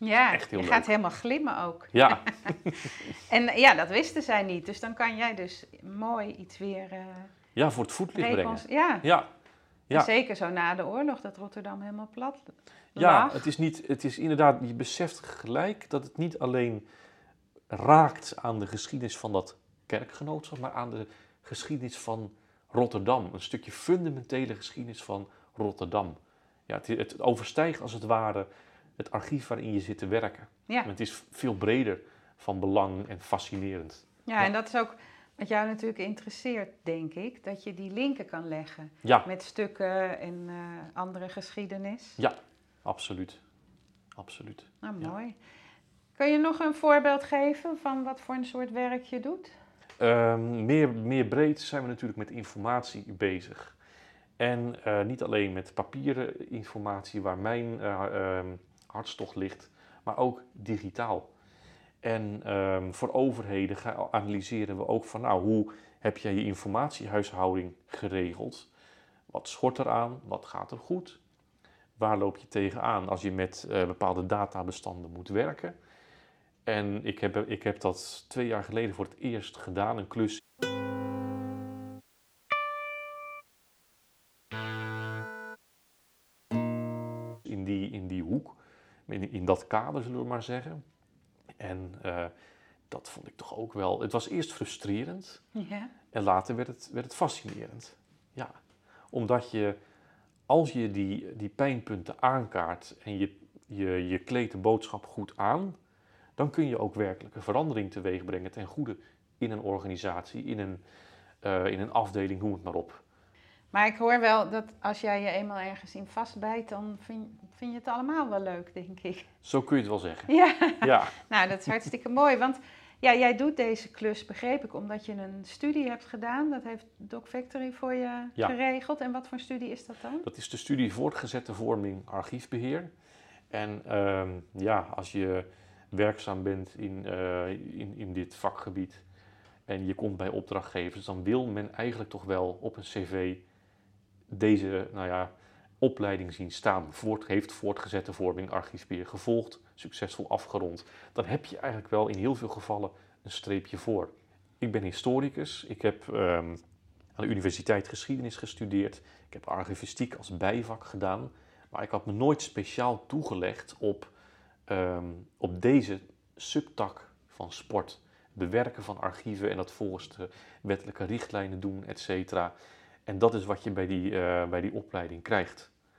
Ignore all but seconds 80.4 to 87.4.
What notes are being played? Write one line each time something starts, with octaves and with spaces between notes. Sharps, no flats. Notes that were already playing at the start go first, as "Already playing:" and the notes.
G#2 C4 B4
D5
A2 A3 B4
A#2 D#4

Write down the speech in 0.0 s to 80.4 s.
ja, echt heel je leuk. gaat helemaal glimmen ook. Ja, En ja, dat wisten zij niet. Dus dan kan jij dus mooi iets weer eh ja voor het voetlicht brengen. Ja, Ja, ja. zeker zo na de oorlog dat Rotterdam helemaal plat Ja, het is, niet, het is inderdaad, je beseft gelijk dat het niet alleen raakt aan de geschiedenis van dat kerkgenootschap, maar aan de geschiedenis van Rotterdam. Een stukje fundamentele geschiedenis van Rotterdam. Ja, het, het overstijgt als het ware het archief waarin je zit te werken. Ja. En Het is veel breder van belang en fascinerend. Ja, en dat is ook wat jou natuurlijk interesseert, denk ik. Dat je die linken kan leggen Ja, met stukken en eh, andere geschiedenis. ja absoluut. Absoluut. Nou, Ja. mooi. Kun je nog een voorbeeld geven van wat voor een soort werk je doet? Ehm, meer, meer breed zijn we natuurlijk met informatie bezig. En eh, niet alleen met papieren informatie waar mijn eh, ehm, hartstocht ligt, maar ook digitaal. En ehm, voor overheden gaan, analyseren we ook van, nou, hoe heb jij je informatiehuishouding geregeld? Wat schort eraan? Wat gaat er goed? Waar loop je tegenaan als je met uh, bepaalde databestanden moet werken? En ik heb, ik heb dat twee jaar geleden voor het eerst gedaan, een klus